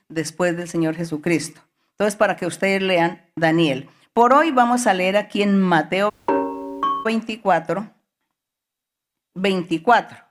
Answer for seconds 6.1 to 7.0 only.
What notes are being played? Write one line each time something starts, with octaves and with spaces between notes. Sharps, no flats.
C#4 G4 A#4 C#5 A#5
C#6